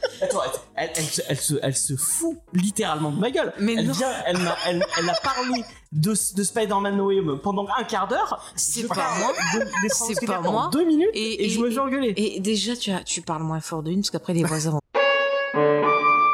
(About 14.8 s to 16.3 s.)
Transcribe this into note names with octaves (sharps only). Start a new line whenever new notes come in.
C#5
D3
D6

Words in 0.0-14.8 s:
Attends, elle, elle, se- elle se, elle se fout littéralement de ma gueule. Mais elle non. vient, elle m'a, elle, elle a parlé de, de Spider-Man No Way Home pendant un quart d'heure. C'est Je pas moi. C'est pas moi. deux minutes Et- et, je me fais engueuler. Et déjà, tu, as, tu parles moins fort de une, parce qu'après les voisins vont